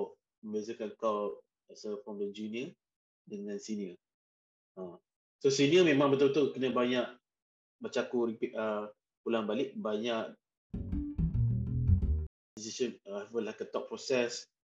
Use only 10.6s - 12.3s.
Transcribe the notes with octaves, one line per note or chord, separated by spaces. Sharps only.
F#1
D4
E3
A#2
D#1
E1
F#2
D#2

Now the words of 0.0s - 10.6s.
membezakan kau as a, from the junior dengan senior. Uh, so, senior memang betul-betul kena banyak, macam aku repeat, uh, ulang balik, banyak